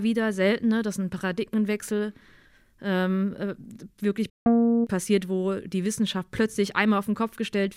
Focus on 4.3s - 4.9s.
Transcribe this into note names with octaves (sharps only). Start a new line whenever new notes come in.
A#3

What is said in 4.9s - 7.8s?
passiert, wo die Wissenschaft plötzlich einmal auf den Kopf gestellt